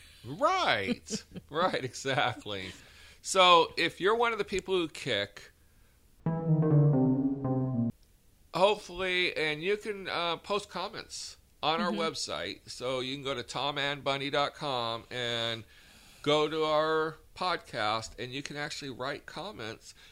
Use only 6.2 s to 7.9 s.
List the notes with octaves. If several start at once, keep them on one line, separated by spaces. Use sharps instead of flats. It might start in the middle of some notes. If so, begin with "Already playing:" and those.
E3
D#3
D#3
D3
C3
C#3
C3
A#2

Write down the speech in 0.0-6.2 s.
Right. right, exactly. So if you're one of the people who kick,